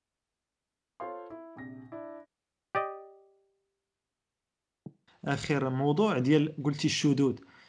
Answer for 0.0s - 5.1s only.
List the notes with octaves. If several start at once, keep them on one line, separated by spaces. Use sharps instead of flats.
F4 A4 C5 C#5 F5 C6
E4
A#1 C3 A#6
D4 E4
G4 D5 D#5